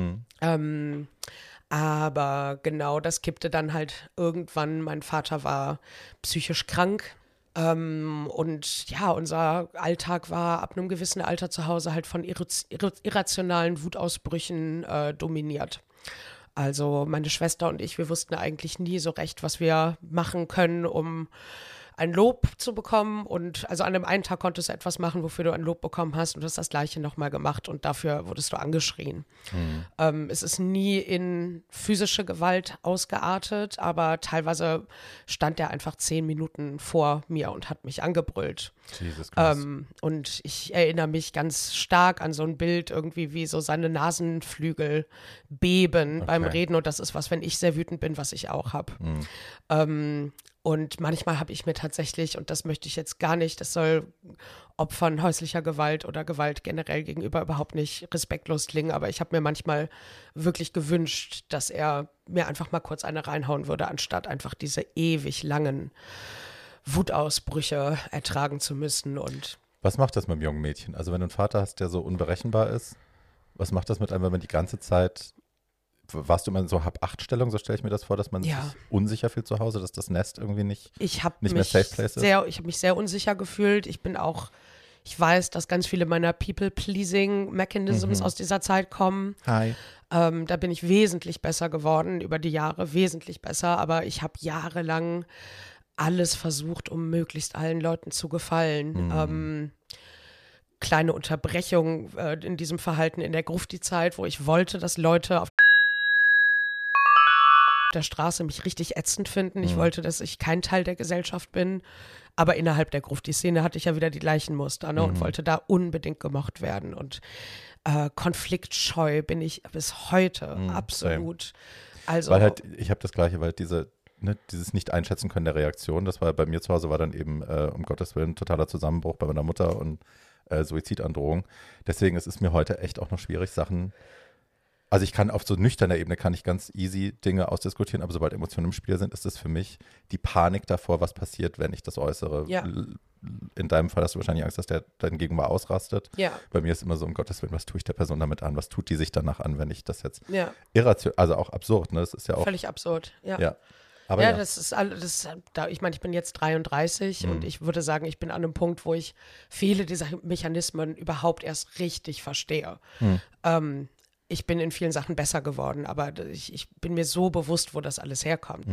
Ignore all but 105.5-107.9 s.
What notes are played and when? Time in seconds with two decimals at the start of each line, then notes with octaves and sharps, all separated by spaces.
105.59 G#6
106.95 C#6
107.06 D6
107.16 E6
107.27 F#6
107.68 E6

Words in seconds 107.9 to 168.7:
der Straße mich richtig ätzend finden. Ich mhm. wollte, dass ich kein Teil der Gesellschaft bin. Aber innerhalb der Grufti-Szene hatte ich ja wieder die gleichen Muster ne, mhm. und wollte da unbedingt gemocht werden. Und äh, konfliktscheu bin ich bis heute mhm, absolut. Also, weil halt, ich habe das Gleiche, weil diese, Ne, dieses Nicht-Einschätzen können der Reaktion, das war bei mir zu Hause, war dann eben, äh, um Gottes Willen, totaler Zusammenbruch bei meiner Mutter und äh, Suizidandrohung. Deswegen ist es mir heute echt auch noch schwierig, Sachen. Also ich kann auf so nüchterner Ebene kann ich ganz easy Dinge ausdiskutieren, aber sobald Emotionen im Spiel sind, ist es für mich die Panik davor, was passiert, wenn ich das äußere. Ja. In deinem Fall hast du wahrscheinlich Angst, dass der dein Gegenüber ausrastet. Ja. Bei mir ist immer so, um Gottes Willen, was tue ich der Person damit an? Was tut die sich danach an, wenn ich das jetzt ja. irrational, also auch absurd, ne? Das ist ja auch. Völlig absurd, ja. ja. Aber ja, ja, das ist alles, da, ich meine, ich bin jetzt 33 mhm. und ich würde sagen, ich bin an einem Punkt, wo ich viele dieser Mechanismen überhaupt erst richtig verstehe. Mhm. Ähm, ich bin in vielen Sachen besser geworden, aber ich, ich bin mir so bewusst, wo das alles herkommt, ne?